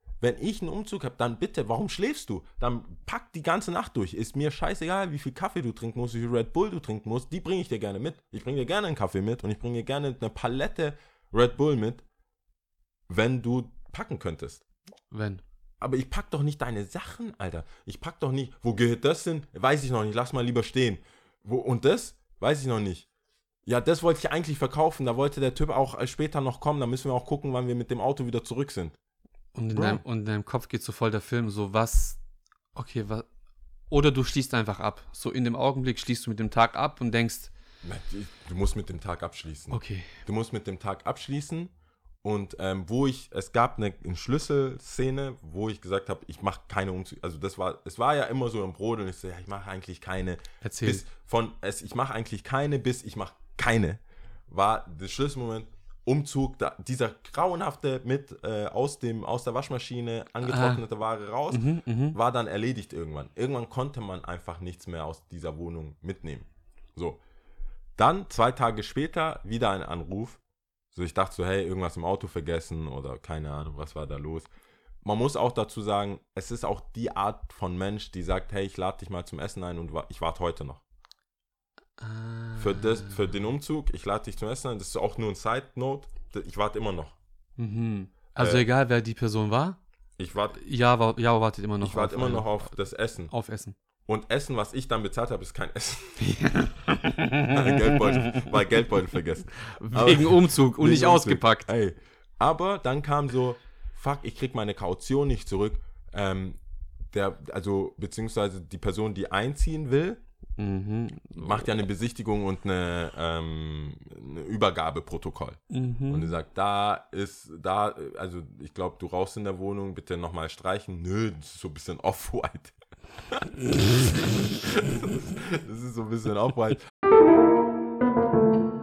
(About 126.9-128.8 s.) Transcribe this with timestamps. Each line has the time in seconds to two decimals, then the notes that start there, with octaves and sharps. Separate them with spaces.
127.03 G4
127.12 A4
127.20 D#4
127.28 E4
127.36 A#3
128.01 B3
128.17 A#3
128.33 A3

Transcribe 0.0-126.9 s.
Wenn ich einen Umzug habe, dann bitte, warum schläfst du? Dann pack die ganze Nacht durch. Ist mir scheißegal, wie viel Kaffee du trinken musst, wie viel Red Bull du trinken musst. Die bringe ich dir gerne mit. Ich bringe dir gerne einen Kaffee mit und ich bringe dir gerne eine Palette Red Bull mit, wenn du packen könntest. Wenn. Aber ich pack doch nicht deine Sachen, Alter. Ich pack doch nicht, wo gehört das hin? Weiß ich noch nicht, lass mal lieber stehen. Wo, und das? Weiß ich noch nicht. Ja, das wollte ich eigentlich verkaufen. Da wollte der Typ auch äh, später noch kommen. Da müssen wir auch gucken, wann wir mit dem Auto wieder zurück sind. Und in, deinem, und in deinem Kopf geht so voll der Film, so was, okay, was, oder du schließt einfach ab. So in dem Augenblick schließt du mit dem Tag ab und denkst, Du musst mit dem Tag abschließen. okay, Du musst mit dem Tag abschließen. Und ähm, wo ich, es gab eine, eine Schlüsselszene, wo ich gesagt habe, ich mache keine Umzüge. Also das war, es war ja immer so im Brodeln. Ich so, ja, ich mache eigentlich keine. Erzähl. Bis von, es, ich mache eigentlich keine, bis ich mache keine. War der Schlüsselmoment. Umzug, da, dieser grauenhafte mit äh, aus dem aus der Waschmaschine angetrocknete Ware raus, war dann erledigt irgendwann. Irgendwann konnte man einfach nichts mehr aus dieser Wohnung mitnehmen. So, dann zwei Tage später wieder ein Anruf. So, ich dachte so, hey, irgendwas im Auto vergessen oder keine Ahnung, was war da los. Man muss auch dazu sagen, es ist auch die Art von Mensch, die sagt, hey, ich lade dich mal zum Essen ein und wa- ich warte heute noch. Ah. Für, das, für den Umzug, ich lade dich zum Essen ein, das ist auch nur ein Side-Note, ich warte immer noch. Mhm. Also Äh, egal, wer die Person war, Ich warte ja, wa- ja wartet immer noch ich warte immer eine- noch auf das Essen. auf Essen. Und Essen, was ich dann bezahlt habe, ist kein Essen. Geldbeutel, war Geldbeutel vergessen. Aber- Wegen Umzug und Wegen nicht Umzug. ausgepackt. Ey. Aber dann kam so, fuck, ich krieg meine Kaution nicht zurück. Ähm, der, also, beziehungsweise die Person, die einziehen will, Mhm. macht ja eine Besichtigung und eine, ähm, eine Übergabeprotokoll. Mhm. Und die sagt, da ist, da, also ich glaube, du rauchst in der Wohnung, bitte nochmal streichen. Nö, das ist so ein bisschen off-white. Das ist so ein bisschen off-white.